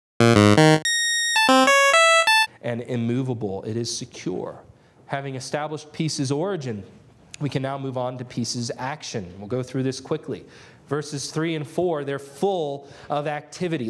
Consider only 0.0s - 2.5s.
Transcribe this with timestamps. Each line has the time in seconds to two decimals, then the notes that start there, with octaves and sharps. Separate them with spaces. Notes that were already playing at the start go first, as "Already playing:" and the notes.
0.20 A#2
0.36 G#2
0.57 D#3
0.85 A#6
1.36 A5
1.49 C4
1.67 C#5
1.93 E5
2.27 A5